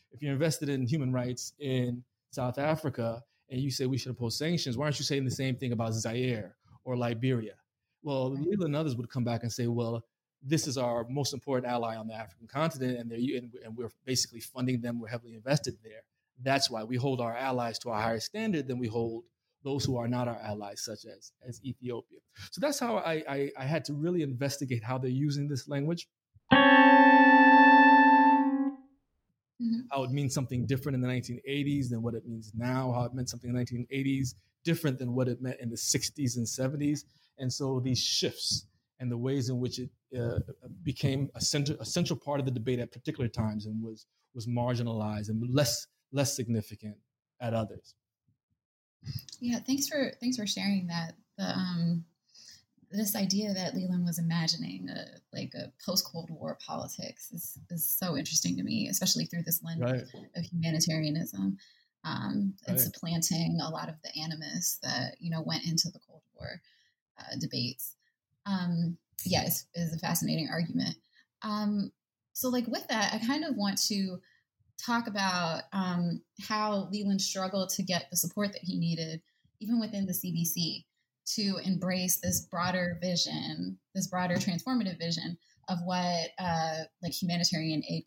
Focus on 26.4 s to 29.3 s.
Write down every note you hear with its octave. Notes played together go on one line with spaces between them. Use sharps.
C4 C#4 C#5 A5